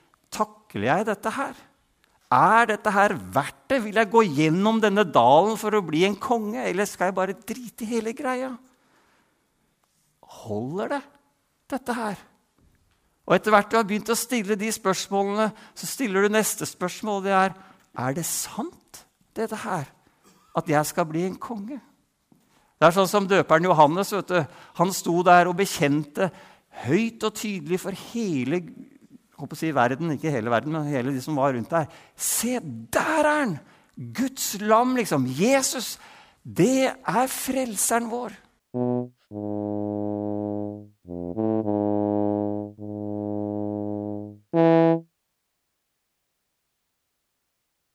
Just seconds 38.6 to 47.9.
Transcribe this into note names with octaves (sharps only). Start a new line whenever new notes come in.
B2
G#2
F2
A2
G#2
G#2
E3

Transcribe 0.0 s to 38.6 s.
takler jeg dette her? Er dette her verdt det? Vil jeg gå gjennom denne dalen for å bli en konge, eller skal jeg bare drite i hele greia? Holder det, dette her? Og etter hvert du har begynt å stille de spørsmålene, så stiller du neste spørsmål. Det er er det sant, dette her, at jeg skal bli en konge? Det er sånn som døperen Johannes. vet du. Han sto der og bekjente høyt og tydelig for hele håper å si verden, ikke hele verden, men hele de som var rundt der. Se, der er han! Guds lam, liksom. Jesus. Det er frelseren vår.